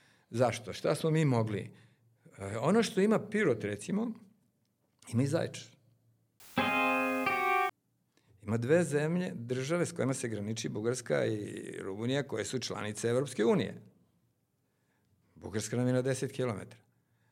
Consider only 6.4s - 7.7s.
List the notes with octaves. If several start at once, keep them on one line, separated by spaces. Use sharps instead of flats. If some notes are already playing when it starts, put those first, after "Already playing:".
C4 G#4 C5 D#5 F5
F#4 G4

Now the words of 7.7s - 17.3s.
Ima dve zemlje, države s kojima se graniči Bugarska i Rumunija, koje su članice Evropske unije. Bugarska nam je na 10 kilometara